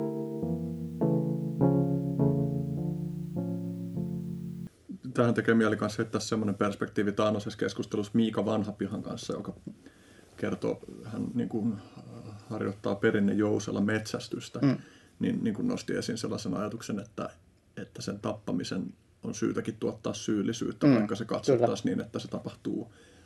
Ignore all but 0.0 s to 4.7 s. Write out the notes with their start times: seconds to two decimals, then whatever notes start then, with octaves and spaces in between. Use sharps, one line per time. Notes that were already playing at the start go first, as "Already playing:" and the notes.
Already playing: D3 A3 E4 G4 A#4
0.42 F2 E3 A#3
1.01 C#3 E3 A3
1.59 D2 C#3 F3 C#4
2.18 E2 C#3 E3 A3
2.77 D2 D3 F3
3.36 A2 F3 C#4
3.94 F2 C#3 F3 A3